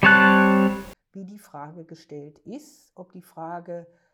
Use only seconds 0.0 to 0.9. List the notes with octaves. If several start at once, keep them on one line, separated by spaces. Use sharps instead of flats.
G3 C4 C#5 A5 F#6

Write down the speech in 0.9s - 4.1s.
wie die Frage gestellt ist, ob die Frage